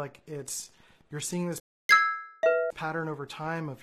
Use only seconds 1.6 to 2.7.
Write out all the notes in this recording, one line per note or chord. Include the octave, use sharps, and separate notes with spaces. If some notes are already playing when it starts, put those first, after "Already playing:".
E6 G#6 C7
B4 E5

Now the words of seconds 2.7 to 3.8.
pattern over time of